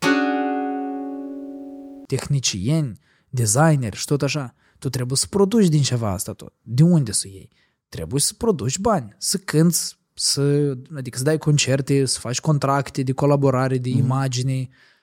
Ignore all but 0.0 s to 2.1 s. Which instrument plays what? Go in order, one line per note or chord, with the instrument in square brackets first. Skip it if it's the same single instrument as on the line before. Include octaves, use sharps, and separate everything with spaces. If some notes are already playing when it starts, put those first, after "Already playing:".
[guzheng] C#4 D4 F#4 G#4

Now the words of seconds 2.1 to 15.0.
tehnicieni, designeri și tot așa. Tu trebuie să produci din ceva asta tot. De unde să iei? Trebuie să produci bani, să cânti, să, adică să dai concerte, să faci contracte de colaborare, de imagini,